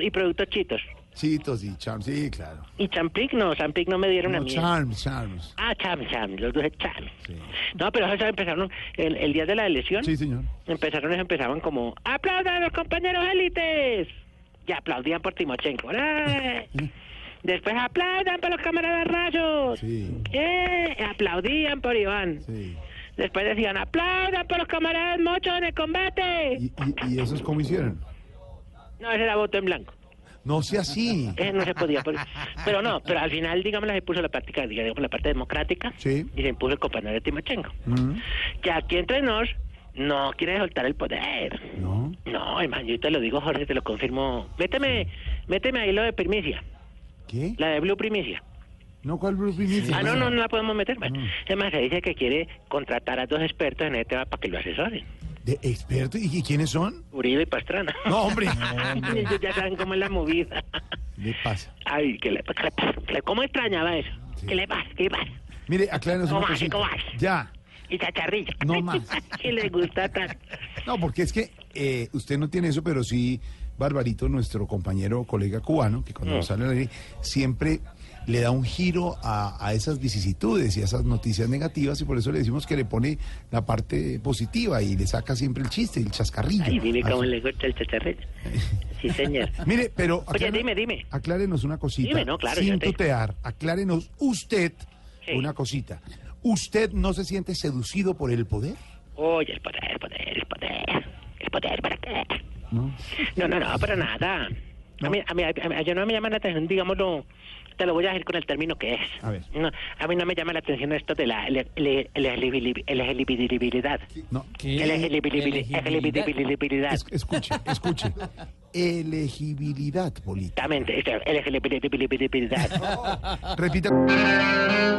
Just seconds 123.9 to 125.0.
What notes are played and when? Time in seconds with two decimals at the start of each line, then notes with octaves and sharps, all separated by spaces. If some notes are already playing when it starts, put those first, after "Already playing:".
Already playing: F2 C3 F3 C4 G4
124.09 G3
124.16 G#3
124.24 G3
124.39 G3
124.69 G#3